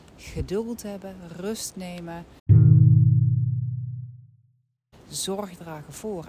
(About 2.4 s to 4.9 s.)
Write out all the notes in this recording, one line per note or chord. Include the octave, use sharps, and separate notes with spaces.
G#2 B2 D#3